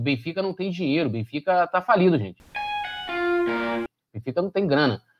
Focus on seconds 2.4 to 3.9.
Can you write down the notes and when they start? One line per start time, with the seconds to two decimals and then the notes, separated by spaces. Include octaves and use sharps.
2.56 G#5
2.85 F#5
3.09 F4
3.47 A#2 A#4